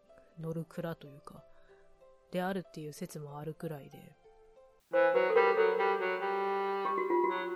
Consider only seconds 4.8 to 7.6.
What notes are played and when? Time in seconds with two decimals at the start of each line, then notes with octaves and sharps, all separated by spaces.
4.93 E3 C5
5.14 F#3 B4
5.30 A4
5.36 G3 A#4
5.57 F#3 A4
5.79 G3
6.00 F#3
6.21 G3
6.85 G4
6.98 F#4
7.10 F4
7.24 F#3 F#4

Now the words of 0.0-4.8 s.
乗る蔵というか、であるっていう説もあるくらいで、